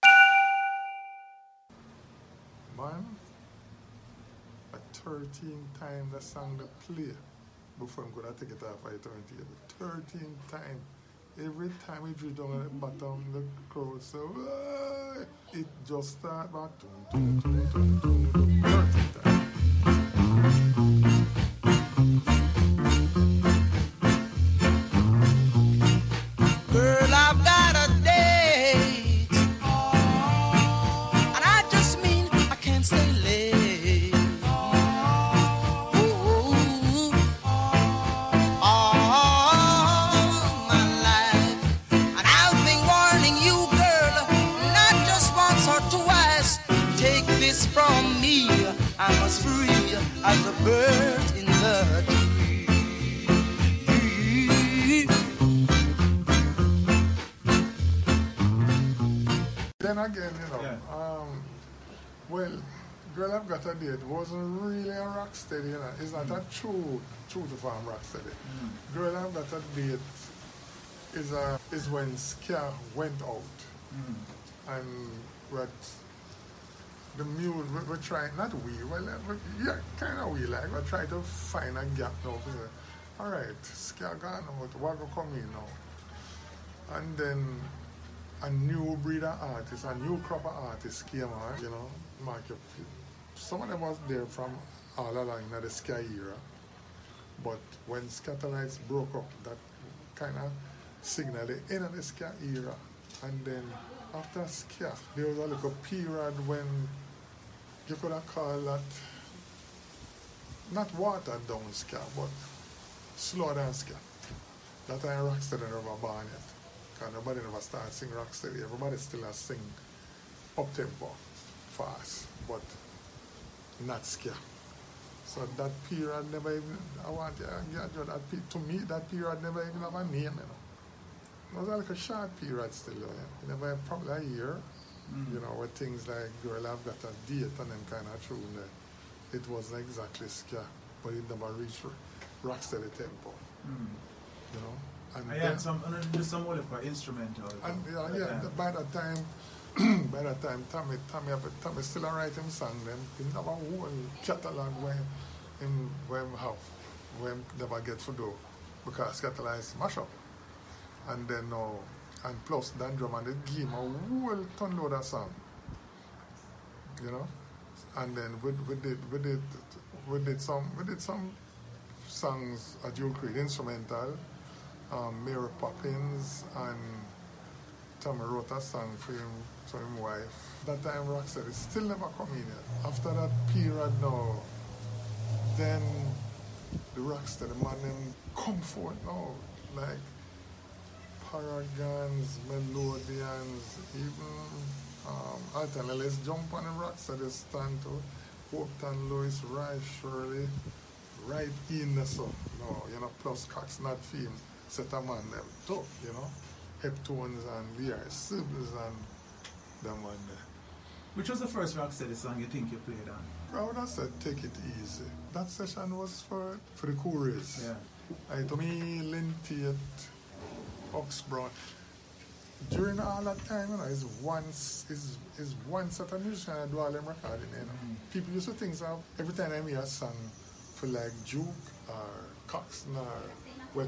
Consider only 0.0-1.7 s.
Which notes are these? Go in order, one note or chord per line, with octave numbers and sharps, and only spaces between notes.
G5 F#6 D7 F7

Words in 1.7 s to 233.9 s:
Man, a 13 time the song they play before I'm gonna take it off I by turntable. 13 time. Every time we drew down the bottom, the crowd so uh, it just start back. True, true to farm rock steady. Girl I've Got a Date is, a, is when Ska went out. Mm. and what the mule we, we try not we well uh, we, yeah kind of we like we try to find a gap now to say, all right ska gone out what will come in now? And then a new breed of artists a new crop of artists came on you know market. Some of them was there from all along in the ska era but when Skatalites broke up that kind of signaled the end of the ska era and then after ska there was a little period when you could have called that not watered down ska, but slow down ska. That time Rocksteady never born yet. Because nobody never started sing Rocksteady. Everybody still has sing up tempo, fast, but not ska. So that period never even, I want to get you that, pe- to me, that period never even have a name, you know. It was like a short period still, you know. It never probably a year, mm. you know, with things like Girl I've Got a Date and them kind of tune there. It wasn't exactly ska, but it never reached rocksteady tempo, mm. you know. And I then- had some, and just some only for instrumental. and yeah, yeah, that. by that time, by that time, Tommy, Tommy, Tommy still write him song. Them he never whole catalog when him when him have when never get to do because catalog is mash up. And then now, and plus Don Drummond they give him a whole ton load of song. You know, and then we, we did we did we did some we did some songs at Duke Reid instrumental. Um, Mary Poppins and Tommy wrote a song for him his wife. That time Rocksteady still never come in. After that period now, then the Rocksteady man them come forth now. Like Paragons, Melodians, even um alternately let's jump on the Rocksteady stand to Hopeton Lewis, Roy Shirley, right in the so no, you know, plus Cox not film, set a man them you know. Heptones and VR Sibbles and one there. Which was the first Rocksteady song you think you played on? I would have said take it easy. That session was for for the couriers. Yeah. I to me, Taitt, Oxbrown. During all that time, you know, is once is is one set of musician I do all them recording, you know. Mm. People used to think so every time I hear a song for like Duke or Coxsone or well